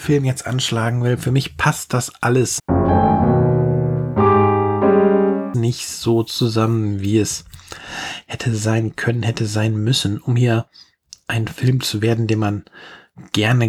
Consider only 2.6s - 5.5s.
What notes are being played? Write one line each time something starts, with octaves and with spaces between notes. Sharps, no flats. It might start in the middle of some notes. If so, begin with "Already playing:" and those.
F#1 F2 C#3 F3
G#1 F#2 A3 D#4 G5 G#5
D#2 B2
G#2 G4 G#5 D6
G3 G#3 C#4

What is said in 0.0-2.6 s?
Film jetzt anschlagen will. Für mich passt das alles